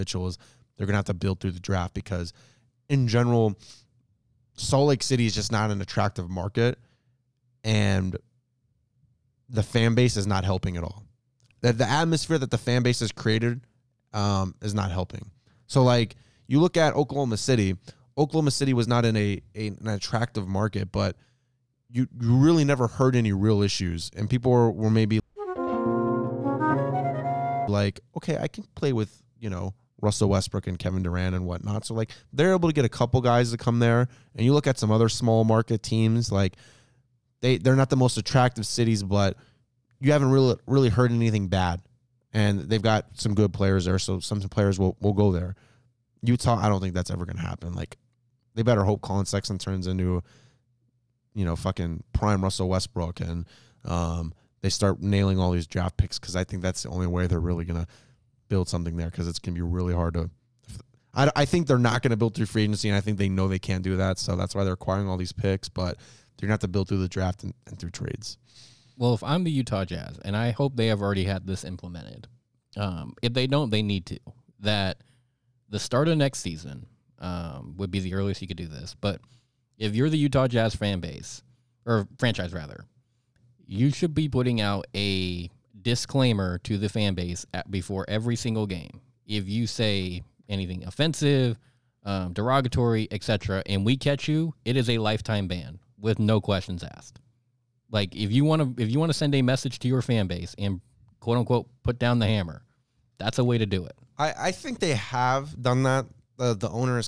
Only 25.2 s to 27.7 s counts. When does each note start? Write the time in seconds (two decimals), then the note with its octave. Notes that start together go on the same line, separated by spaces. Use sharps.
25.36 G#4
25.45 F#4
25.56 C4 F4
25.67 C4
25.72 A#3
25.85 A#2
25.90 C3
26.07 C3
26.24 A#2
26.41 C#4
26.47 C3
26.58 D#4
26.70 C#3
26.76 C#5
26.92 F#5
27.03 F5
27.12 D#5
27.23 F5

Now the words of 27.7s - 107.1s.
like, okay, I can play with you know Russell Westbrook and Kevin Durant and whatnot. So like they're able to get a couple guys to come there, and you look at some other small market teams, like they they're not the most attractive cities, but you haven't really really heard anything bad, and they've got some good players there, so some players will will go there. Utah, I don't think that's ever gonna happen. Like they better hope Collin Sexton turns into you know, fucking prime Russell Westbrook and um, they start nailing all these draft picks because I think that's the only way they're really going to build something there because it's going to be really hard to. I, I think they're not going to build through free agency, and I think they know they can't do that. So that's why they're acquiring all these picks, but they're going to have to build through the draft and, and through trades. Well, if I'm the Utah Jazz, and I hope they have already had this implemented, um, if they don't, they need to. That the start of next season um, would be the earliest you could do this. But if you're the Utah Jazz fan base, or franchise rather, you should be putting out a disclaimer to the fan base at, before every single game. If you say anything offensive, um, derogatory, etc., and we catch you, it is a lifetime ban with no questions asked. Like if you want to, if you want to send a message to your fan base and quote unquote put down the hammer, that's a way to do it. I, I think they have done that. The, the owners